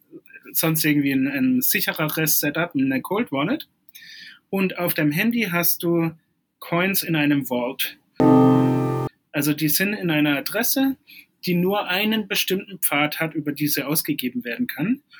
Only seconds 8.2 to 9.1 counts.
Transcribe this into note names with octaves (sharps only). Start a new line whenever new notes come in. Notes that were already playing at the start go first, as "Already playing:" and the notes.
Already playing: C3 F3 C4 D#4 A4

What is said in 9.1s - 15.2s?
Also die sind in einer Adresse, die nur einen bestimmten Pfad hat, über diese ausgegeben werden kann.